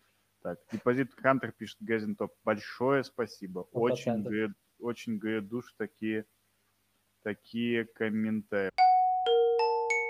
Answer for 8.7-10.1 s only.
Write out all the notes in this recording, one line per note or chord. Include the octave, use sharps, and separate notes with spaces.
F#5
A#4
A5
C#7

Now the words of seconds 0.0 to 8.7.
Так, депозит Хантер пишет, Газин Топ, большое спасибо. Очень, говорит, очень, говорит, душ такие, такие комментарии.